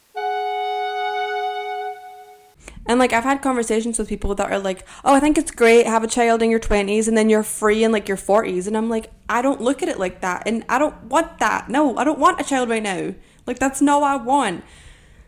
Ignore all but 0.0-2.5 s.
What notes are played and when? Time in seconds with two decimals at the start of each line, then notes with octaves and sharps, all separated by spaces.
0.17 G#4 F#5